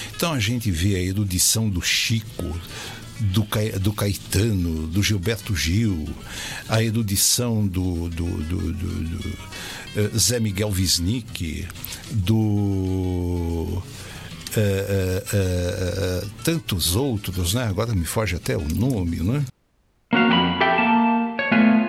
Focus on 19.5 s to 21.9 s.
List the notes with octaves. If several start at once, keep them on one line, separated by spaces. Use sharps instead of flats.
A#3 C#4 F#4 F5
F2 G4 B5
G4 A4 E5 G5
A#3 A5
C#5
A3 B3 F4 B4 F5 G#5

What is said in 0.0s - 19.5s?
então a gente vê a erudição do Chico, do, do Caetano, do Gilberto Gil, a erudição do, do, do, do, uh, Zé Miguel Wisnik, do. Uh, uh, tantos outros, né? Agora me foge até o nome, né?